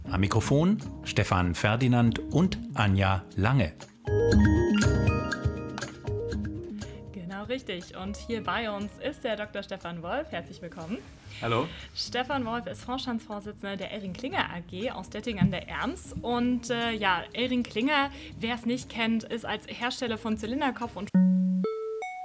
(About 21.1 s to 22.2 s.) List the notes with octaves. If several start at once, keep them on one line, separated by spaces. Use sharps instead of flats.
F#3
A4
F#5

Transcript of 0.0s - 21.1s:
Am Mikrofon Stefan Ferdinand und Anja Lange. Richtig. Und hier bei uns ist der Dr. Stefan Wolf. Herzlich willkommen. Hallo. Stefan Wolf ist Vorstandsvorsitzender der Ehring Klinger AG aus Detting an der Erms. Und äh, ja, Ehring Klinger, wer es nicht kennt, ist als Hersteller von Zylinderkopf und